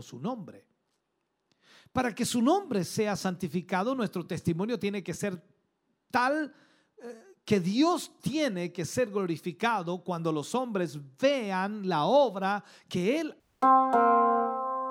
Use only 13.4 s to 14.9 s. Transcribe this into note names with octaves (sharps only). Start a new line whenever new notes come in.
C4
A#3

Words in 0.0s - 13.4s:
su nombre. Para que su nombre sea santificado, nuestro testimonio tiene que ser tal eh, que Dios tiene que ser glorificado cuando los hombres vean la obra que Él